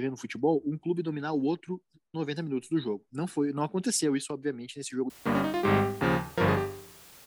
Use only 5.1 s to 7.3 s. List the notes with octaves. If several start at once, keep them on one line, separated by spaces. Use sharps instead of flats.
G1 G2 G3 A#3
C#4
D#4
F4
G#1 G#2 G3 G4
D#2 C#3 F3
G1 G2 F3 A#4
G#4
G4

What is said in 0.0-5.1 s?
ver no futebol um clube dominar o outro 90 minutos do jogo. Não foi, não aconteceu isso obviamente nesse jogo